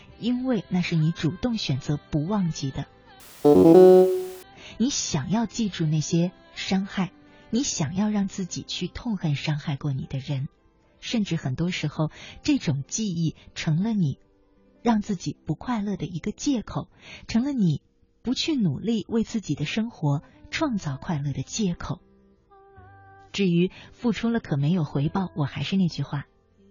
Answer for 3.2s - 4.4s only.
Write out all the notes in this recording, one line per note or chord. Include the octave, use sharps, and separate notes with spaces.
D3
F#2
E3
F#3